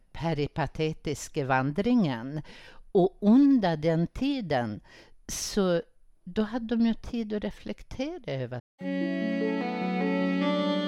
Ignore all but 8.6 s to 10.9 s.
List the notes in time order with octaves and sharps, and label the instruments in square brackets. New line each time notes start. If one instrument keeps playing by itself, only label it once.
[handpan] F#3 [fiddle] C#4
[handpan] E4
A3
A4
[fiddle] B3 [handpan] A4
[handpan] F#3
[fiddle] C#4 [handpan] A4
[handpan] F#3
[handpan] G3 [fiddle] D4
[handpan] G3